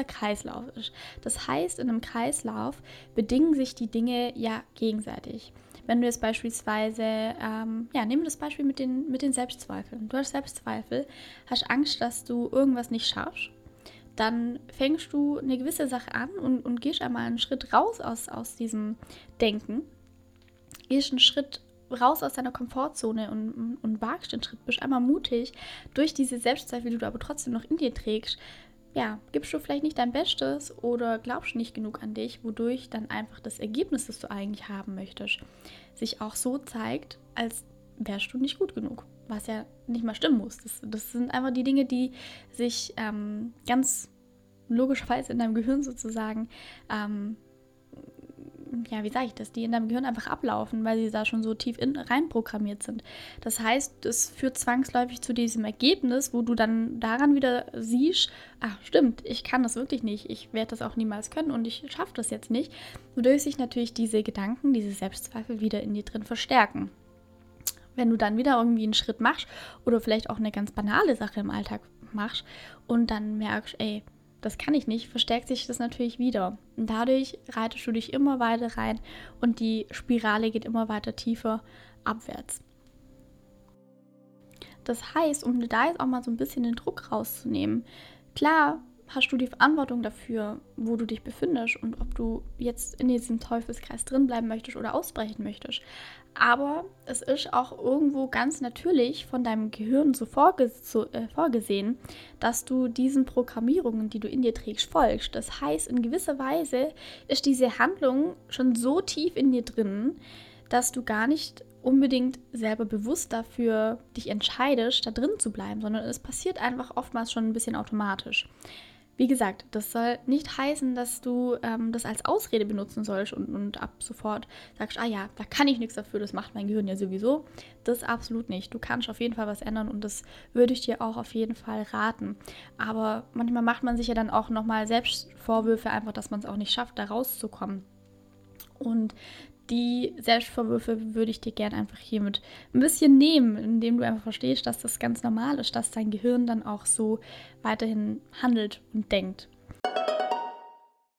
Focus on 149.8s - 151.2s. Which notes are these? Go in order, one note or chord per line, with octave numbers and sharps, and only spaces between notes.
F#5
E5
D#5
F#5
A#5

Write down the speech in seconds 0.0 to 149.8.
Kreislauf ist. Das heißt, in einem Kreislauf bedingen sich die Dinge ja gegenseitig. Wenn du jetzt beispielsweise, ähm, ja, nehmen wir das Beispiel mit den, mit den Selbstzweifeln. Du hast Selbstzweifel, hast Angst, dass du irgendwas nicht schaffst, dann fängst du eine gewisse Sache an und, und gehst einmal einen Schritt raus aus, aus diesem Denken, gehst einen Schritt raus aus deiner Komfortzone und, und, wagst den Schritt, bist einmal mutig durch diese Selbstzweifel, die du aber trotzdem noch in dir trägst, ja, gibst du vielleicht nicht dein Bestes oder glaubst nicht genug an dich, wodurch dann einfach das Ergebnis, das du eigentlich haben möchtest, sich auch so zeigt, als wärst du nicht gut genug. Was ja nicht mal stimmen muss. Das, das sind einfach die Dinge, die sich ähm, ganz logischerweise in deinem Gehirn sozusagen ähm, ja, wie sage ich das, die in deinem Gehirn einfach ablaufen, weil sie da schon so tief in, rein programmiert sind. Das heißt, es führt zwangsläufig zu diesem Ergebnis, wo du dann daran wieder siehst, ach stimmt, ich kann das wirklich nicht, ich werde das auch niemals können und ich schaffe das jetzt nicht, wodurch sich natürlich diese Gedanken, diese Selbstzweifel wieder in dir drin verstärken. Wenn du dann wieder irgendwie einen Schritt machst oder vielleicht auch eine ganz banale Sache im Alltag machst und dann merkst, ey, das kann ich nicht, verstärkt sich das natürlich wieder. Und dadurch reitest du dich immer weiter rein und die Spirale geht immer weiter tiefer abwärts. Das heißt, um da jetzt auch mal so ein bisschen den Druck rauszunehmen, klar hast du die Verantwortung dafür, wo du dich befindest und ob du jetzt in diesem Teufelskreis drin bleiben möchtest oder ausbrechen möchtest. Aber es ist auch irgendwo ganz natürlich von deinem Gehirn so vorges äh, vorgesehen, dass du diesen Programmierungen, die du in dir trägst, folgst. Das heißt, in gewisser Weise ist diese Handlung schon so tief in dir drin, dass du gar nicht unbedingt selber bewusst dafür dich entscheidest, da drin zu bleiben, sondern es passiert einfach oftmals schon ein bisschen automatisch. Wie gesagt, das soll nicht heißen, dass du ähm, das als Ausrede benutzen sollst und, und ab sofort sagst, ah ja, da kann ich nichts dafür, das macht mein Gehirn ja sowieso. Das absolut nicht. Du kannst auf jeden Fall was ändern und das würde ich dir auch auf jeden Fall raten. Aber manchmal macht man sich ja dann auch nochmal selbst Vorwürfe, einfach, dass man es auch nicht schafft, da rauszukommen. Und die Selbstvorwürfe würde ich dir gerne einfach hiermit ein bisschen nehmen, indem du einfach verstehst, dass das ganz normal ist, dass dein Gehirn dann auch so weiterhin handelt und denkt.